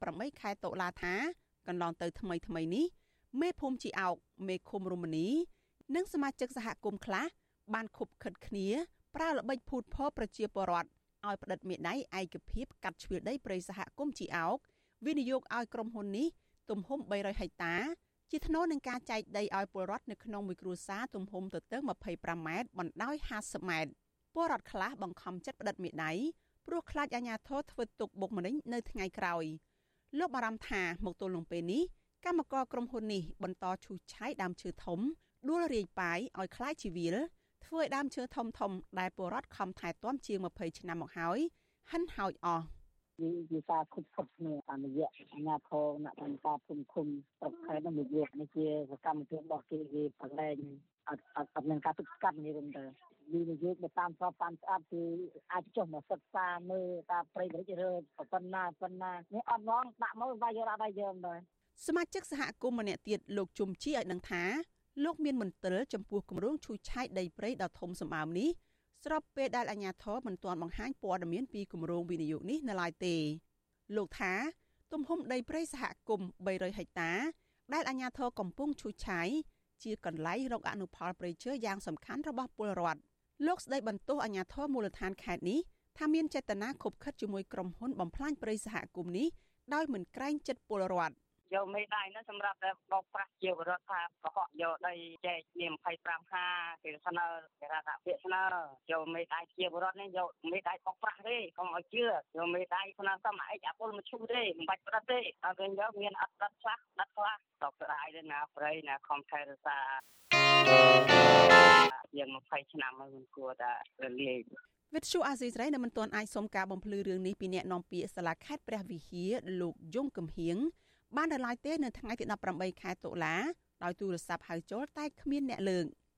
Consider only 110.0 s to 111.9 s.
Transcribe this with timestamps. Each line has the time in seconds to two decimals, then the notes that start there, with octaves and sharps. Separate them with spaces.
110.33 C#3 F4 D#5
110.67 C3 F#4
111.09 F2 B2 D4 F#4 D5 A5
111.50 G#4 B4 A5 C6 E6 F6